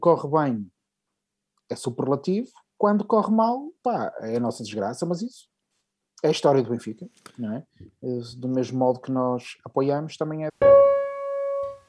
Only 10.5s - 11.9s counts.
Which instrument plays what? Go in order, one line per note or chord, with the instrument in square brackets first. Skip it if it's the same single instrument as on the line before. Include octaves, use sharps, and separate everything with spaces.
[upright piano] C#5